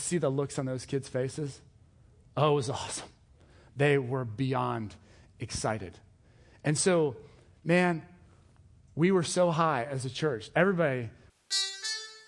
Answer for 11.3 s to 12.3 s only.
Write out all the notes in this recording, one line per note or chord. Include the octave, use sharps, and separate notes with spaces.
G4
A4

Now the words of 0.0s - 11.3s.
see the looks on those kids' faces Oh, it was awesome. They were beyond excited. And so, man, we were so high as a church. Everybody